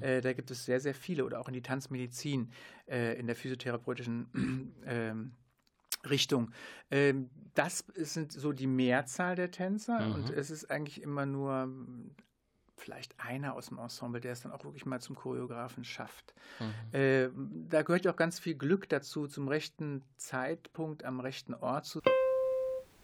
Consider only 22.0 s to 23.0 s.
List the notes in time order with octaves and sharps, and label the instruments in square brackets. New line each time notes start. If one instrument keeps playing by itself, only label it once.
[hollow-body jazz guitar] C5